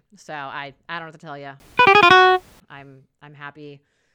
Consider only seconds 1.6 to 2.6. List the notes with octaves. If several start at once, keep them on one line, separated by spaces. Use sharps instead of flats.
B4
G4
G#4
F4
F#4